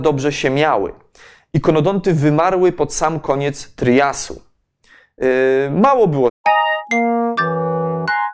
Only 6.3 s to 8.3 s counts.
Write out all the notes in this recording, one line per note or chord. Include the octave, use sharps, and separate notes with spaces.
D#5 G#5 A#5
A#3 C7
F#2 E3 D6 G6 A6
G#5 A#5 C6 F#6